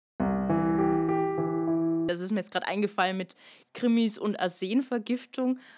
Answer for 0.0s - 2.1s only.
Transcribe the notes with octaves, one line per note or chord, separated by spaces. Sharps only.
C2
E3
G4
G4
E3
E4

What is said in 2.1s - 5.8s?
Das ist mir jetzt gerade eingefallen mit Krimis und Arsenvergiftung.